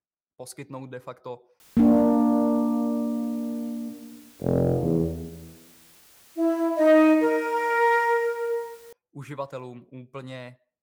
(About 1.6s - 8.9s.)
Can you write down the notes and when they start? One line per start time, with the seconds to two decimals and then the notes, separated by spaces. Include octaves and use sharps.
1.77 A#3 D4
4.42 F1
4.82 E2
6.37 E4
6.77 D#4 D#5
7.21 A#4